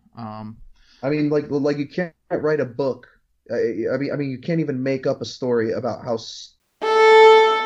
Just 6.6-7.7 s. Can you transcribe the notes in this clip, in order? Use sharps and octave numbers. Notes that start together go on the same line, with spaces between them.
A4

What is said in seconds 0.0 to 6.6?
Um, I mean, like like you can't write a book. I mean, I mean, you can't even make up a story about how